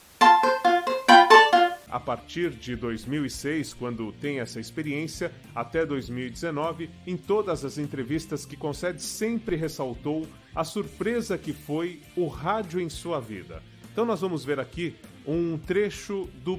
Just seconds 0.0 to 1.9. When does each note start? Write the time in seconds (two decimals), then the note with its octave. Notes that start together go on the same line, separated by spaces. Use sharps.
0.21 F4 A5 C6
0.43 C5
0.65 F4
0.87 C5
1.08 F4 G5 B5
1.30 A4 A5 C6
1.34 D5
1.53 F4